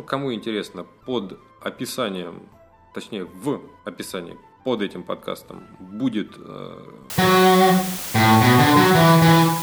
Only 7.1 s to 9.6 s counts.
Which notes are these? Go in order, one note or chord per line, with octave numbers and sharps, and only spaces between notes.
F#3
A2
B2
D3
F#3
E3
E3